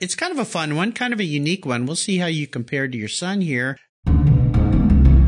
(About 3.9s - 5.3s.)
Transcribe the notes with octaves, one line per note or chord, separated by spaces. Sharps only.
D2 D3
B2
G#2 G#3
A3 B3
C2
E3